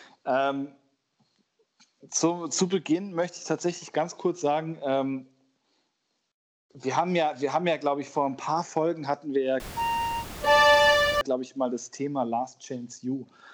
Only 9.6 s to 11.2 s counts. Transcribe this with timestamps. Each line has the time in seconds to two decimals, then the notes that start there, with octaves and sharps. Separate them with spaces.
9.76 A#5
10.46 D5 A5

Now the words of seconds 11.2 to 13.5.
glaube ich, mal das Thema Last Chance You.